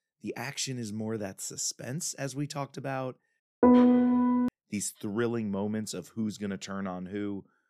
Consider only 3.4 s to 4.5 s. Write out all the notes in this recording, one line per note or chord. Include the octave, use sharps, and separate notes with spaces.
B3 B4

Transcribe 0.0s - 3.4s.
the action is more that suspense, as we talked about.